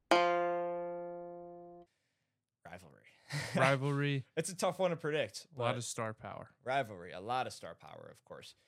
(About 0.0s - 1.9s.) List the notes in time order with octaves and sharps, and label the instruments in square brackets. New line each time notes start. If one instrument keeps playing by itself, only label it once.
[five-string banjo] F3 F4